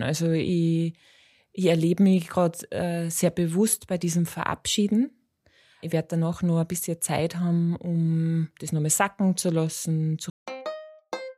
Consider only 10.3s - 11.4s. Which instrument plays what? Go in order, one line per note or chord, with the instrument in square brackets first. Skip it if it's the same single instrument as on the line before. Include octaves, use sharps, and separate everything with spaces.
[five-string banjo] C4
D#5
C5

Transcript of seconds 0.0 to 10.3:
Also ich, ich erlebe mich gerade äh, sehr bewusst bei diesem Verabschieden ich werde danach nur ein bisschen Zeit haben, um das nochmal sacken zu lassen, zu